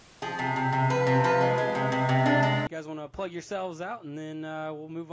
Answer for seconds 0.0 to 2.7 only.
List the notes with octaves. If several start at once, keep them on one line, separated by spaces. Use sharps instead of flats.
F3 G#4
C3
C3
C3
F3 B4
C3
F3 B4
G#3
G#3
C3
C3
C3
G#3 D4
G#3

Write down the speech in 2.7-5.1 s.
guys want to plug yourselves out, and then uh, we'll move